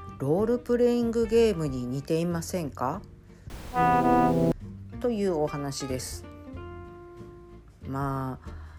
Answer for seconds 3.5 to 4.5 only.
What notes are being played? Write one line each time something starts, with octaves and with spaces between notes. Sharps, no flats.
E2 C3 E3 B3
B3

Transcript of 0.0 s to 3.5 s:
ロールプレイングゲームに似ていませんか？